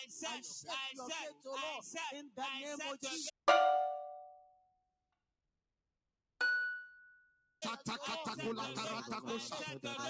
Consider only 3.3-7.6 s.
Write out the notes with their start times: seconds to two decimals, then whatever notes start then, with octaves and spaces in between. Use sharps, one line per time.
3.48 D5 F5 F#5
6.41 F#6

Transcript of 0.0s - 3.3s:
I shut your I shut I shut I shut in the name of Jesus.